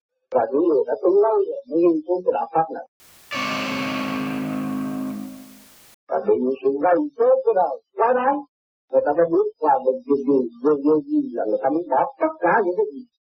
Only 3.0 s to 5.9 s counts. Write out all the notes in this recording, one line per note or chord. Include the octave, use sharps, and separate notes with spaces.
G#3 C4 D#4 C#5 D5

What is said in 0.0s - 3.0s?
và những người đã tu lâu rồi mới nghiên cứu cái đạo pháp này.